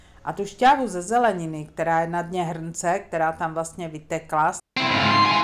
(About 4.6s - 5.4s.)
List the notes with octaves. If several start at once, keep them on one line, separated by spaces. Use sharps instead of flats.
C4 E4
G#2 F4
C6
E3 G#5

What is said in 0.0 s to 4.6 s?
A tu šťávu ze zeleniny, která je na dně hrnce, která tam vlastně vytekla z